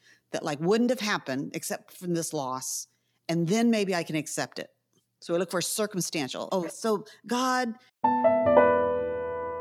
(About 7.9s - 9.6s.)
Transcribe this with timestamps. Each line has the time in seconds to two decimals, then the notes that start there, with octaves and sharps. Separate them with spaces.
8.03 B3 A5
8.24 E5
8.45 E2 D5
8.57 B4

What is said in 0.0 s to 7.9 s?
that like wouldn't have happened except from this loss. And then maybe I can accept it. So I look for circumstantial. Oh, so God,